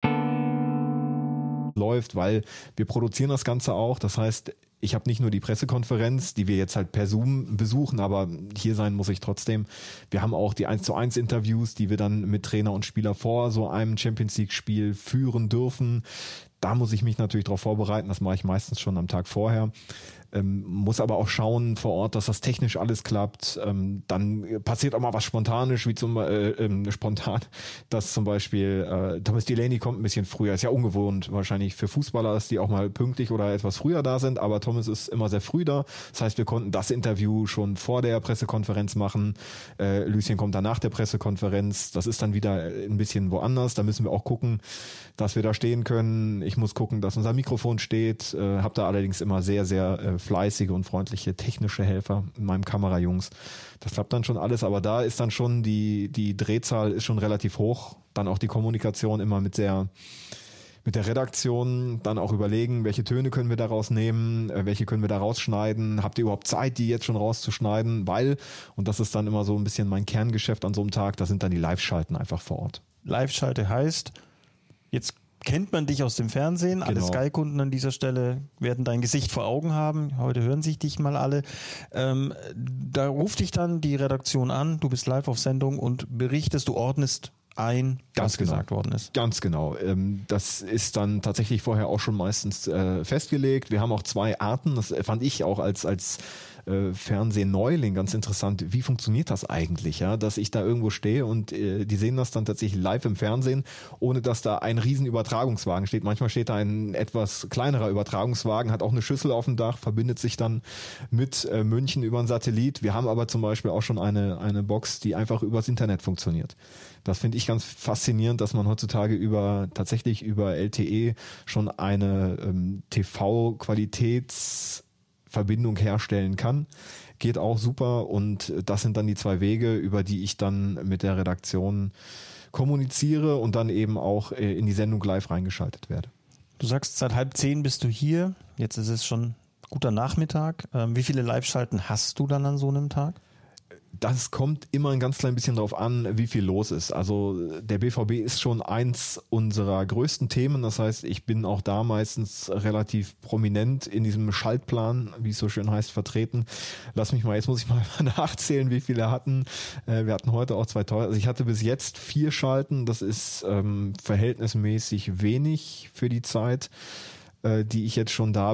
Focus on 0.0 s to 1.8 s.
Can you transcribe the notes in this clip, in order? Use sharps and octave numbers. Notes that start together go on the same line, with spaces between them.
D3 A#3 B3 A4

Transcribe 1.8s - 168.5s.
läuft, weil wir produzieren das Ganze auch. Das heißt, ich habe nicht nur die Pressekonferenz, die wir jetzt halt per Zoom besuchen, aber hier sein muss ich trotzdem. Wir haben auch die 1 zu 1 Interviews, die wir dann mit Trainer und Spieler vor so einem Champions League Spiel führen dürfen. Da muss ich mich natürlich darauf vorbereiten. Das mache ich meistens schon am Tag vorher. Ähm, muss aber auch schauen vor Ort, dass das technisch alles klappt. Ähm, dann passiert auch mal was Spontanes, wie zum äh, ähm, spontan, dass zum Beispiel äh, Thomas Delaney kommt ein bisschen früher. Ist ja ungewohnt wahrscheinlich für Fußballer, dass die auch mal pünktlich oder etwas früher da sind. Aber Thomas ist immer sehr früh da. Das heißt, wir konnten das Interview schon vor der Pressekonferenz machen. Äh, Lucien kommt dann nach der Pressekonferenz. Das ist dann wieder ein bisschen woanders. Da müssen wir auch gucken, dass wir da stehen können. Ich muss gucken, dass unser Mikrofon steht. Äh, hab da allerdings immer sehr, sehr äh, fleißige und freundliche technische Helfer in meinem Kamerajungs. Das klappt dann schon alles, aber da ist dann schon die, die Drehzahl ist schon relativ hoch. Dann auch die Kommunikation immer mit sehr, mit der Redaktion dann auch überlegen, welche Töne können wir daraus nehmen, äh, welche können wir da rausschneiden, habt ihr überhaupt Zeit, die jetzt schon rauszuschneiden, weil, und das ist dann immer so ein bisschen mein Kerngeschäft an so einem Tag, da sind dann die Live-Schalten einfach vor Ort. Live-Schalte heißt, jetzt kennt man dich aus dem Fernsehen. Alle Genau. Sky-Kunden an dieser Stelle werden dein Gesicht vor Augen haben. Heute hören sich dich mal alle. Ähm, da ruft dich dann die Redaktion an, du bist live auf Sendung und berichtest, du ordnest ein, Ganz was genau. gesagt worden ist. Ganz genau. Ähm, Das ist dann tatsächlich vorher auch schon meistens äh, festgelegt. Wir haben auch zwei Arten. Das fand ich auch als als äh, Fernsehneuling ganz interessant. Wie funktioniert das eigentlich, ja? Dass ich da irgendwo stehe und äh, die sehen das dann tatsächlich live im Fernsehen, ohne dass da ein riesen Übertragungswagen steht. Manchmal steht da ein etwas kleinerer Übertragungswagen, hat auch eine Schüssel auf dem Dach, verbindet sich dann mit äh, München über einen Satellit. Wir haben aber zum Beispiel auch schon eine eine Box, die einfach übers Internet funktioniert. Das finde ich ganz faszinierend, dass man heutzutage über tatsächlich über LTE schon eine ähm, TV-Qualitätsverbindung herstellen kann. Geht auch super und das sind dann die zwei Wege, über die ich dann mit der Redaktion kommuniziere und dann eben auch äh, in die Sendung live reingeschaltet werde. Du sagst, seit halb zehn bist du hier. Jetzt ist es schon guter Nachmittag. Ähm, wie viele Live-Schalten hast du dann an so einem Tag? Das kommt immer ein ganz klein bisschen drauf an, wie viel los ist. Also der BVB ist schon eins unserer größten Themen. Das heißt, ich bin auch da meistens relativ prominent in diesem Schaltplan, wie es so schön heißt, vertreten. Lass mich mal, jetzt muss ich mal nachzählen, wie viele hatten. Äh, Wir hatten heute auch zwei Teuer. Also ich hatte bis jetzt vier Schalten. Das ist ähm, verhältnismäßig wenig für die Zeit, äh, die ich jetzt schon da